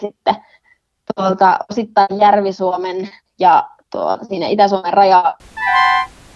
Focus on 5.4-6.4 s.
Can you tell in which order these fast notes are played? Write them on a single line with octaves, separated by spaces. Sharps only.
A5 B5 G5 F#5 C6